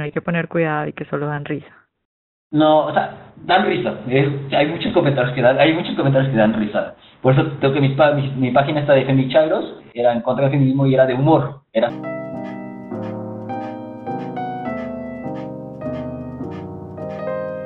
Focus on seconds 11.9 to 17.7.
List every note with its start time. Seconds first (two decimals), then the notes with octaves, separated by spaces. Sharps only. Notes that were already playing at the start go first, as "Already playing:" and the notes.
Already playing: C3 D#3 G3 D#4
12.04 E5
12.32 B2 G3 D#4
12.91 A2 F#3 C4 D#4
13.48 B2 A3 C4 D#4 G5
14.06 C3 D#3 F#3 B3 G5
14.36 F#5
14.65 E2 B2 A3 C4 E5
15.23 C3 D#3 G3 C4 D#4
15.81 E2 C3 D#3 D#5
16.39 G2 D#3 F#3
16.97 D#3 G3 C4 D#4 D#5
17.19 D#5
17.27 C5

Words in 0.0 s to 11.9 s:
hay que poner cuidado y que solo dan risa? No, o sea, dan risa. hay muchos comentarios que dan, hay muchos comentarios que dan risa. Por eso tengo que mi, mi, página está de Femichagros, era en contra del feminismo y era de humor, era